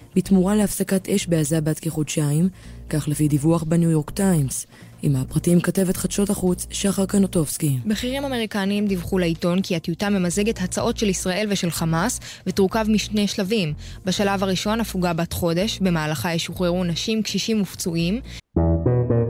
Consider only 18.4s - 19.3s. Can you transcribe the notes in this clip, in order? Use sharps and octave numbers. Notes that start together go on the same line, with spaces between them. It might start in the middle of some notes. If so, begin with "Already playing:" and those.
E2
B2
A#2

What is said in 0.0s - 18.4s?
בתמורה להפסקת אש בעזה בת כחודשיים, כך לפי דיווח בניו יורק טיימס. עם הפרטים כתבת חדשות החוץ שחר קנוטובסקי. בכירים אמריקניים דיווחו לעיתון כי הטיוטה ממזגת הצעות של ישראל ושל חמאס ותורכב משני שלבים. בשלב הראשון הפוגה בת חודש, במהלכה ישוחררו נשים, קשישים ופצועים.